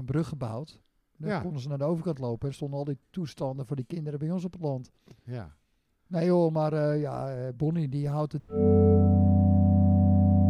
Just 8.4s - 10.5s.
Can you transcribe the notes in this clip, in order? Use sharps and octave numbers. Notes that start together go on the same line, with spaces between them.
F#2 E3 G3 B3 A4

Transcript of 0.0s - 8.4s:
een brug gebouwd. Dan Ja. konden ze naar de overkant lopen en stonden al die toestanden voor die kinderen bij ons op het land. Ja. Nee joh, maar eh, ja, eh, Bonnie die houdt de